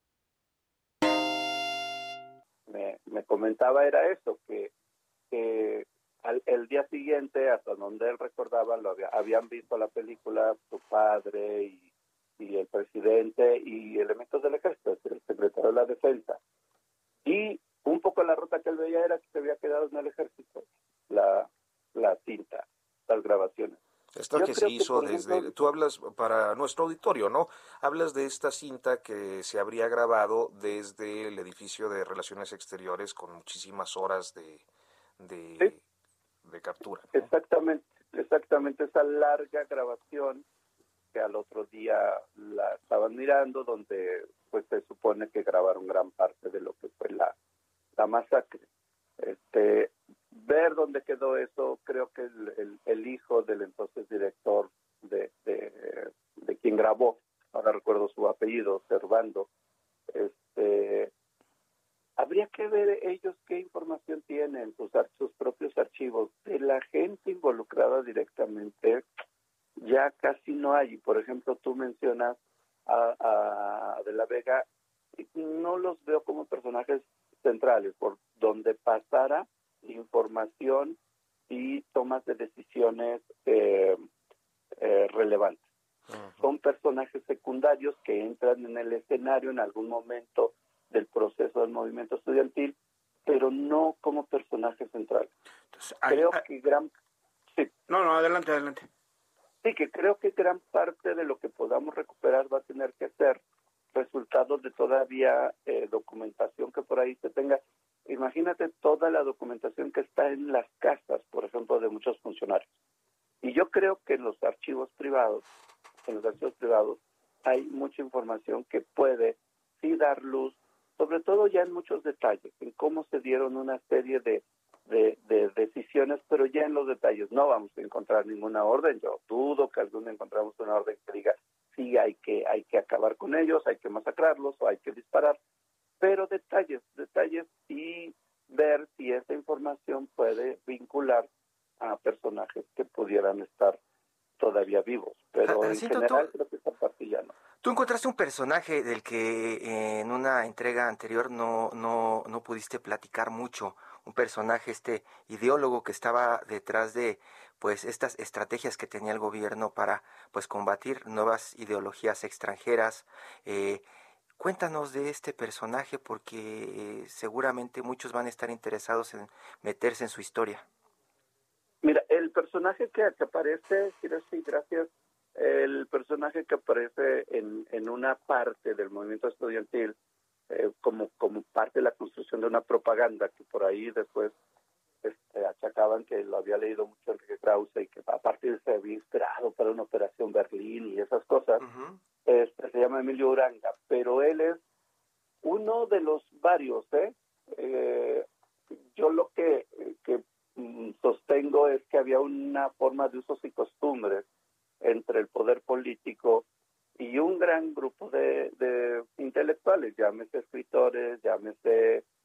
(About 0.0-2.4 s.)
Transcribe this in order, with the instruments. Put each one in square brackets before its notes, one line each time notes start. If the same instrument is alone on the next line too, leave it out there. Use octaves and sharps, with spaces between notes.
[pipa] C3 [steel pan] D#4 [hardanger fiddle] F5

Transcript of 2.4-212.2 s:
me, me comentaba era eso, que, que al, el día siguiente, hasta donde él recordaba, lo habían visto la película su padre y, y el presidente y elementos del ejército, el secretario de la defensa. Y un poco la ruta que él veía era que se había quedado en el ejército, la, la cinta, las grabaciones. Esta que se hizo desde, tú hablas para nuestro auditorio, ¿no? Hablas de esta cinta que se habría grabado desde el edificio de Relaciones Exteriores con muchísimas horas de, de, captura. Exactamente, exactamente, esa larga grabación que al otro día la estaban mirando, donde pues se supone que grabaron gran parte de lo que fue la, la masacre. Este, ver dónde quedó eso, creo que el, hijo del entonces director de, de, de, quien grabó, ahora recuerdo su apellido, Servando, este, habría que ver ellos qué información tienen, sus, sus propios archivos, de la gente involucrada directamente, ya casi no hay. Por ejemplo, tú mencionas a, a De la Vega, no los veo como personajes centrales, por donde pasara información y tomas de decisiones eh, eh, relevantes. Son personajes secundarios que entran en el escenario en algún momento del proceso del movimiento estudiantil, pero no como personajes centrales. creo que gran... No, no, adelante, adelante. Sí, que creo que gran parte de lo que podamos recuperar va a tener que ser resultados de todavía eh, documentación que por ahí se tenga. Imagínate toda la documentación que está en las casas, por ejemplo, de muchos funcionarios. Y yo creo que en los archivos privados, en los archivos privados, hay mucha información que puede sí dar luz, sobre todo ya en muchos detalles, en cómo se dieron una serie de, de, de decisiones, pero ya en los detalles no vamos a encontrar ninguna orden. Yo dudo que algún encontramos una orden que diga sí hay que hay que acabar con ellos, hay que masacrarlos o hay que disparar, pero detalles, detalles y ver si esa información puede vincular a personajes que pudieran estar todavía vivos, pero en general creo que esa parte ya no. Tú encontraste un personaje del que eh, en una entrega anterior no, no, no pudiste platicar mucho, un personaje, este ideólogo que estaba detrás de pues estas estrategias que tenía el gobierno para pues combatir nuevas ideologías extranjeras. Eh, cuéntanos de este personaje porque eh, seguramente muchos van a estar interesados en meterse en su historia. Mira, el personaje que, aparece, gracias, el personaje que aparece en, en una parte del movimiento estudiantil eh, como, como parte de la construcción de una propaganda que por ahí después este, achacaban que lo había leído mucho Enrique Krause y que a partir se había inspirado para una operación Berlín y esas cosas. Este, se llama Emilio Uranga, pero él es uno de los varios. ¿eh? eh yo lo que, que mm, sostengo es que había una forma de usos y costumbres entre el poder político y un gran grupo de, de intelectuales, llámese escritores, llámese